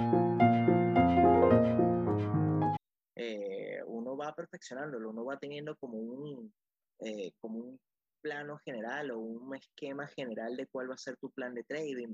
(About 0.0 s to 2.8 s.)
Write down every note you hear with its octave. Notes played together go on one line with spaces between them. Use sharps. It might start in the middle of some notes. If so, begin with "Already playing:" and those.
Already playing: A#2 G#5
F3
A#2 F5
F3
F2 F5
F4
F3 G#4
A#4
C5
A#2 D#5
F3
G#2
D#3
G#5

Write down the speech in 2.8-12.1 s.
eh, uno va perfeccionándolo, uno va teniendo como un, eh, como un plano general o un esquema general de cuál va a ser tu plan de trading,